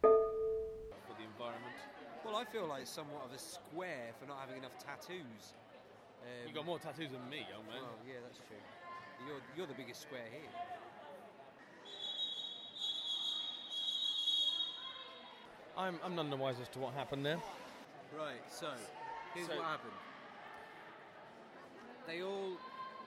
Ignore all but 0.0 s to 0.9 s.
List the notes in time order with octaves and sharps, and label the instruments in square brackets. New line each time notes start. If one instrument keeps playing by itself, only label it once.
[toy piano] A4 E5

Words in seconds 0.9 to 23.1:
for the environment. Well, I feel like somewhat of a square for not having enough tattoos. Um, You got more tattoos than me, young man. Well, yeah, that's true. You're, you're the biggest square here. I'm I'm none the wiser as to what happened there. Right, so here's So- what happened. They all